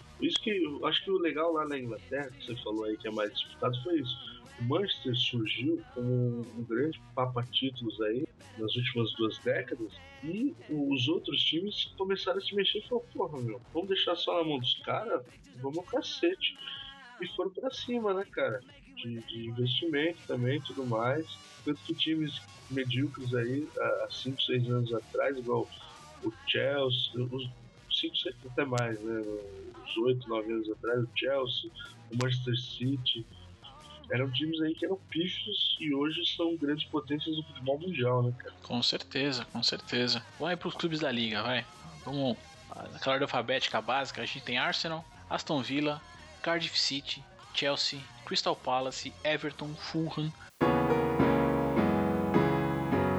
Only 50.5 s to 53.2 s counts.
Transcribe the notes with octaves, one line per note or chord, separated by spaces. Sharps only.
D#2 C#3 E3 B3 C#5
A#4
C#2 C#3 E3 A#3 C#4
F#2 E3 G#3 B3
C#2 C#3 E3 G#4
F#2 C#3 F#3 B3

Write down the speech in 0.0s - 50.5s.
Isso que eu acho que o legal lá na Inglaterra, que você falou aí que é mais disputado, foi isso. Manchester surgiu como um grande papa-títulos aí nas últimas duas décadas e os outros times começaram a se mexer e falaram, porra, meu, vamos deixar só na mão dos caras? Vamos ao cacete. E foram pra cima, né, cara? De, de investimento também tudo mais. Tanto que times medíocres aí, há 5, 6 anos atrás, igual o Chelsea, os 5, 6 até mais, né? Uns 8, 9 anos atrás, o Chelsea, o Manchester City, eram times aí que eram pífios e hoje são grandes potências do futebol mundial, né, cara? Com certeza, com certeza. Vai pros clubes da liga, vai. Vamos naquela ordem alfabética básica, a gente tem Arsenal, Aston Villa, Cardiff City, Chelsea, Crystal Palace, Everton, Fulham,